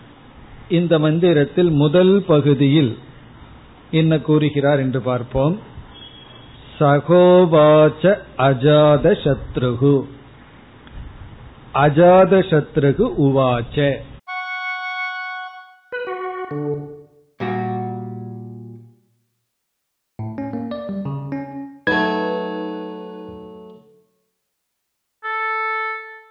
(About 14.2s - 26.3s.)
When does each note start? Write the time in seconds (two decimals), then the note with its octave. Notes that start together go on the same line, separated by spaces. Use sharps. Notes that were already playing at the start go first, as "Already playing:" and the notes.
14.28 F#5 C#6
15.92 B4
16.07 F#4
16.51 D3
17.40 A#2 G3 F#4
20.19 A2
20.38 C#4
20.53 A#3
20.71 D5
20.89 G3
21.05 C#3
21.32 C#4
21.87 F#3 A3 D#4 B4 G#6
25.24 A4